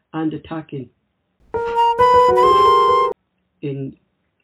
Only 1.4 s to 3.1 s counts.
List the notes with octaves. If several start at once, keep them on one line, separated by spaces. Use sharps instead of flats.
A#4
A#5
B4 B5
B4
F#4
B5
G#4 C6
G4
G#4
A#4
B4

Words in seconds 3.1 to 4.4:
in